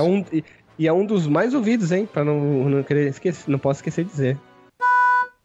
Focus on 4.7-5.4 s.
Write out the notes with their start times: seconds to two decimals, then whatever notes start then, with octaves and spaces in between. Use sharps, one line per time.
4.81 B4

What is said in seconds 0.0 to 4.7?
um, e, e é um dos mais ouvidos, hein? Pra não, não querer esquecer, não posso esquecer de dizer.